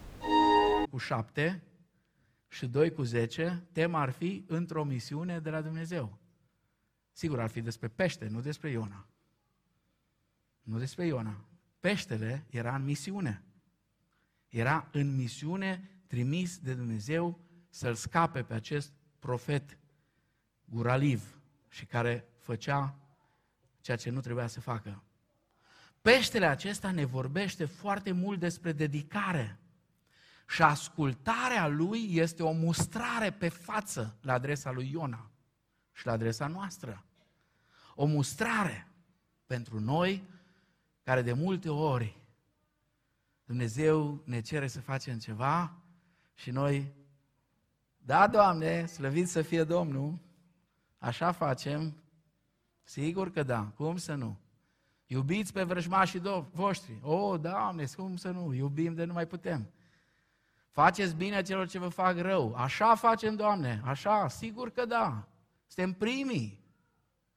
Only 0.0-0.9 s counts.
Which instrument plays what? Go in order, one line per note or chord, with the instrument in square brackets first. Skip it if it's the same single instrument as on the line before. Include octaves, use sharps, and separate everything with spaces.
[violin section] B3 D#4 G#4 A#5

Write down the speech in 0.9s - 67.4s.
cu 7 și 2 cu 10, tema ar fi într-o misiune de la Dumnezeu. Sigur, ar fi despre pește, nu despre Iona. Nu despre Iona. Peștele era în misiune. Era în misiune trimis de Dumnezeu să-l scape pe acest profet guraliv și care făcea ceea ce nu trebuia să facă. Peștele acesta ne vorbește foarte mult despre dedicare. Și ascultarea lui este o mustrare pe față la adresa lui Iona și la adresa noastră. O mustrare pentru noi care de multe ori Dumnezeu ne cere să facem ceva și noi, da, Doamne, slăvit să fie Domnul, așa facem, sigur că da, cum să nu? Iubiți pe vrăjmașii voștri. O, oh, Doamne, cum să nu? Iubim de nu mai putem. Faceți bine celor ce vă fac rău. Așa facem, Doamne, așa, sigur că da. Suntem primii.